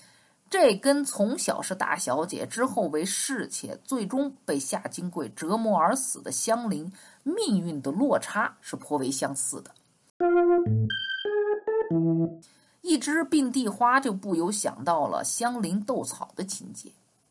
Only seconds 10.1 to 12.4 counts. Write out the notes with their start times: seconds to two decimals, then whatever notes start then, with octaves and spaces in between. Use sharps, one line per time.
10.20 F4
10.66 A2
10.90 G6
11.25 G#4
11.67 A4
11.91 E3